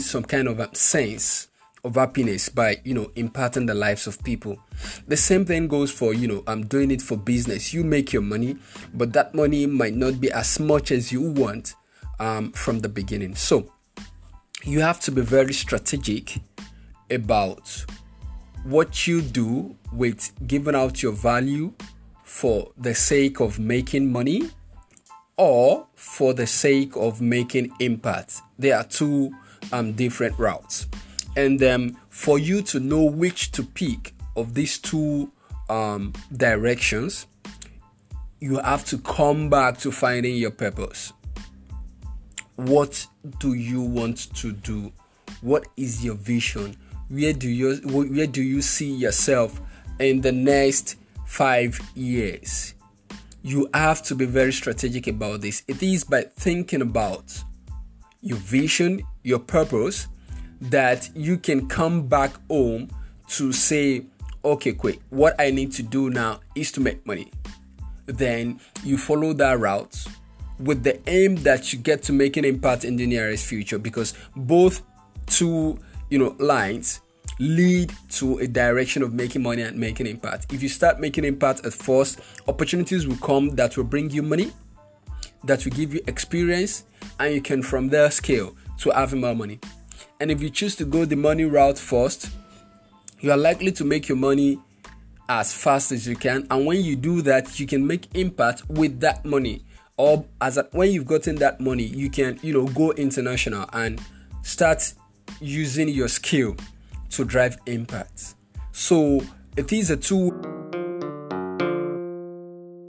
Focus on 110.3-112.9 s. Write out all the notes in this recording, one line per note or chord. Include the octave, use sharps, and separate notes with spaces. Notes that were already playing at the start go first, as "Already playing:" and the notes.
Already playing: E2 F#3
D#3
F3
D3
F#2
D3 F3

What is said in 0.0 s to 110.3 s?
some kind of sense of happiness by you know imparting the lives of people. The same thing goes for you know i'm doing it for business. You make your money but that money might not be as much as you want um, from the beginning. So you have to be very strategic about what you do with giving out your value for the sake of making money or for the sake of making impact. There are two um, different routes. And um, for you to know which to pick of these two um, directions, you have to come back to finding your purpose. What do you want to do? What is your vision? Where do you where do you see yourself in the next 5 years? You have to be very strategic about this. It is by thinking about your vision, your purpose, that you can come back home to say, okay, quick, what I need to do now is to make money. Then you follow that route with the aim that you get to make an impact in the nearest future because both two you know lines lead to a direction of making money and making impact. If you start making impact at first, opportunities will come that will bring you money, that will give you experience, and you can from there scale to having more money. And if you choose to go the money route first, you are likely to make your money as fast as you can. And when you do that, you can make impact with that money. Or as a, when you've gotten that money, you can you know go international and start using your skill to drive impact. So it is a two